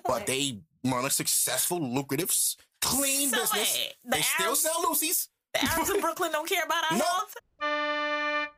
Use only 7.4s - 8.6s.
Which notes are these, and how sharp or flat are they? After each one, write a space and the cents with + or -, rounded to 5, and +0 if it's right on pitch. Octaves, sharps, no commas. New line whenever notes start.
D4 +10 D5 +25